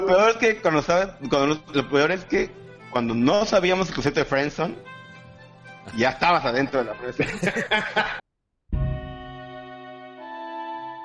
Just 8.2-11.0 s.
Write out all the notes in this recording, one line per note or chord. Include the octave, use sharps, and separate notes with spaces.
C3 F#4 D#5
E4 A5